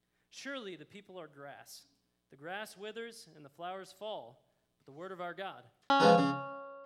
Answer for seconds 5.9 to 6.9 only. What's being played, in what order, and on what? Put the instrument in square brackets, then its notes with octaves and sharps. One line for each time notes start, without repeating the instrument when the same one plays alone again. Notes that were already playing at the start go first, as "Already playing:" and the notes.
Already playing: [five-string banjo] C#4
[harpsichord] F3 G#3 B3 D#4
C#3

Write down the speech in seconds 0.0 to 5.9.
Surely the people are grass. The grass withers and the flowers fall, but the word of our God